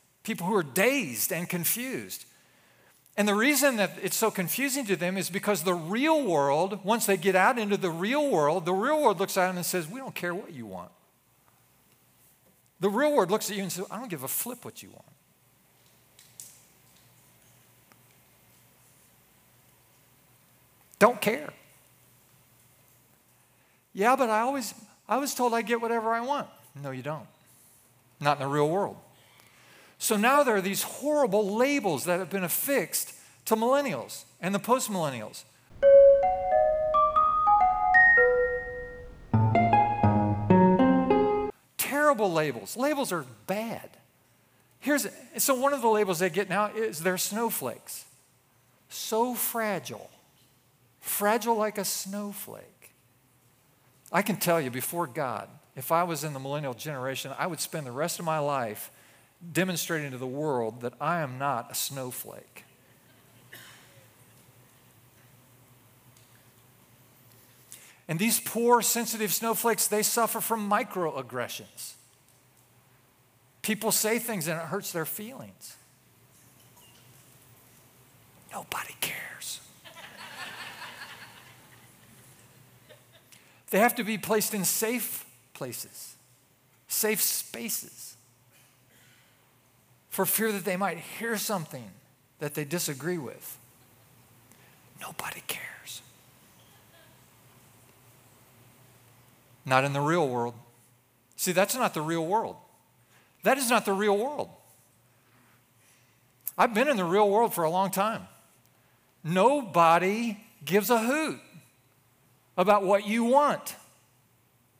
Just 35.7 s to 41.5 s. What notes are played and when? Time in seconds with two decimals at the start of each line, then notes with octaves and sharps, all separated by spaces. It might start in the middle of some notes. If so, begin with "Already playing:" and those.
35.83 C#5
36.23 F#5
36.52 D#5
36.94 D6
37.16 D#6
37.47 G#5
37.61 F#5
37.94 A#6
38.17 B4
39.34 A2
39.55 F5
39.73 G#5
40.03 G#2
40.50 F#3
40.79 C4
41.10 G#4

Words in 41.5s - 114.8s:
Terrible labels. Labels are bad. Here's so one of the labels they get now is they're snowflakes. So fragile. Fragile like a snowflake. I can tell you before God, if I was in the millennial generation, I would spend the rest of my life demonstrating to the world that I am not a snowflake. And these poor, sensitive snowflakes, they suffer from microaggressions. People say things and it hurts their feelings. Nobody cares. they have to be placed in safe places, safe spaces for fear that they might hear something that they disagree with. Nobody cares. Not in the real world. See, that's not the real world. That is not the real world. I've been in the real world for a long time. Nobody gives a hoot about what you want.